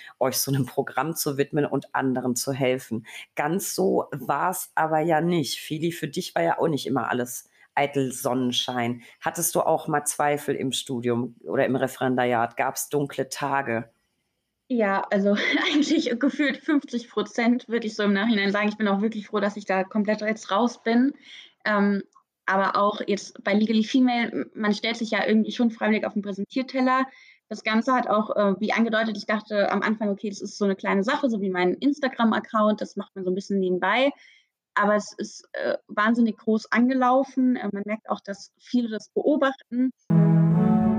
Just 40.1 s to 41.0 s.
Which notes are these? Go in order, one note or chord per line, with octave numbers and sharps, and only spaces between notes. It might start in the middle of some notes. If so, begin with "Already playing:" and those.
Already playing: E3 G#3
F#3 A3